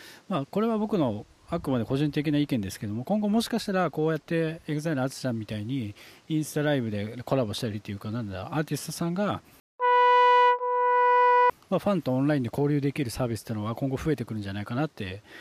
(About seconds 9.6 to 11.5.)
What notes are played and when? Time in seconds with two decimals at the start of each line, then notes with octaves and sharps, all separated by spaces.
9.82 B4
10.61 B4